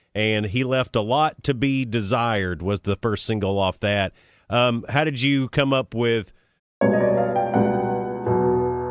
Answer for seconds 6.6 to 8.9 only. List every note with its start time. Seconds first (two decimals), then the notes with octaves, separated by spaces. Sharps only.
6.81 C#2 B2 G3 C#5
6.93 D#5
7.01 D5
7.17 F5
7.36 G5
7.54 C#2 B2 G3 F#5
8.26 E2 B2 F#3